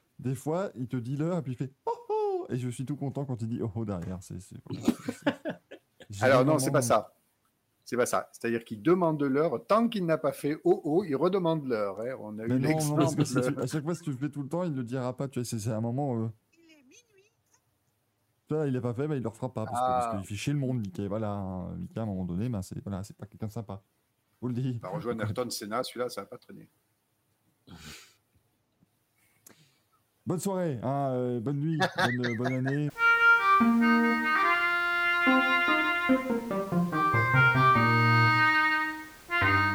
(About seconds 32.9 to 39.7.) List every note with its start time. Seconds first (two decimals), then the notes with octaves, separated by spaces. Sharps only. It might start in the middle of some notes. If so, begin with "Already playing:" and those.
32.98 A#4
33.18 A#4
33.39 G4
33.60 A#3
33.81 D#4
34.02 D#4
34.23 D#4
34.36 G4
34.43 F4
35.27 C4
35.68 D#4
36.09 C4
36.30 A#3
36.51 G3
36.72 F3
36.92 D#3 G4
37.13 A#2 C5
37.34 C3 A#4
37.55 C3 G4
37.75 A#2 D#4
39.30 F4
39.42 G2 D#4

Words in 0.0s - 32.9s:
Des fois, il te dit l'heure et puis il fait Oh oh Et je suis tout content quand il dit Oh oh derrière. C'est. Alors non, c'est pas ça. C'est pas ça. C'est-à-dire qu'il demande l'heure. Tant qu'il n'a pas fait oh oh, il redemande l'heure. hein. On a Mais eu non, non, parce que si tu- à chaque fois, si tu le fais tout le temps, il ne le dira pas. Tu vois, c'est un moment. Euh... Vois, il l'a pas fait, bah, il le refera pas. Parce que- Ah. parce qu'il fait chier le monde, Mickey. Voilà, hein, Mickey, à un moment donné, bah, c'est voilà, c'est pas quelqu'un de sympa. Vous le dis. On va rejoindre Ayrton Senna, celui-là, ça va pas traîner. Bonne soirée, hein, euh, bonne nuit, bonne, bonne année.